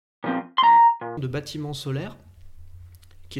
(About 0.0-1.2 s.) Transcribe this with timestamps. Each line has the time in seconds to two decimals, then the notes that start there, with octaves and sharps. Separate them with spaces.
0.24 A#2 F3 C4
0.58 C6
0.62 C2 A#5
1.01 A#2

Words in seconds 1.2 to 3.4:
de bâtiments solaires, qui